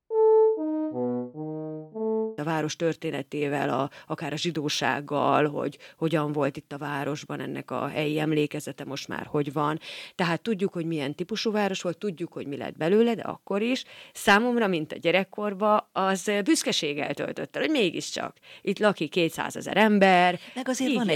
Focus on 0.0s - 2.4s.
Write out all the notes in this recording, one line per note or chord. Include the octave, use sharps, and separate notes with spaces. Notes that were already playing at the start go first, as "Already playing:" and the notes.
A4
D#4
B2
D#3
A3